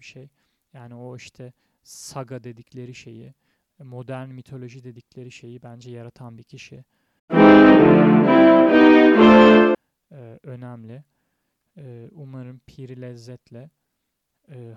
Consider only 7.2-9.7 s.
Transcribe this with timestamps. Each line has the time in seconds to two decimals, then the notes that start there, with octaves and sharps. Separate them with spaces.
7.32 E3 G#3 C4 D#4 G4
7.77 D3 F3 A3
8.23 G3 C4 E4
8.68 B3 D#4 G4
9.14 A3 D4 F4 A4 C5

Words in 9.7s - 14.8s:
E, önemli. E, umarım Piri Lezzet'le e,